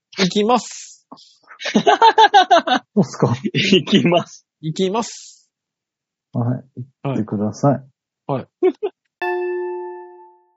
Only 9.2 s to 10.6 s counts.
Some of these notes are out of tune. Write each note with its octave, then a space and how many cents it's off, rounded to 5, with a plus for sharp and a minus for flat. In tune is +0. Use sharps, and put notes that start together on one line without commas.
F4 +45 A5 +0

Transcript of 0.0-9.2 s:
いきます。どうっすかいきます。いきます。はい。言はいってください。